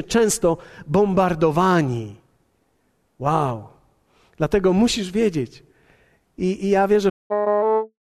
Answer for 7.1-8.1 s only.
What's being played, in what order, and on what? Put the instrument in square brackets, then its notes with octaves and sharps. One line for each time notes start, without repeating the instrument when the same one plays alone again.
[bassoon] G#3
G#3
A3